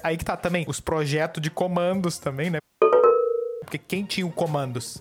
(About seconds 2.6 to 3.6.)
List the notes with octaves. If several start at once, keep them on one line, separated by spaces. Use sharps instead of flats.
A4
B4
A#4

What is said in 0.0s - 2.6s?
Aí que tá também, os projetos de comandos também, né?